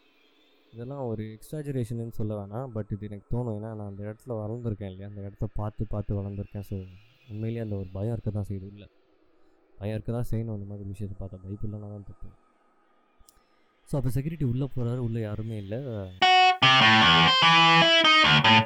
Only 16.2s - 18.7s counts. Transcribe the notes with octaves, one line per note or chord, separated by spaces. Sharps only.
F#4
C3
A2
E2
C5
E3
E4
D#4
D2
A2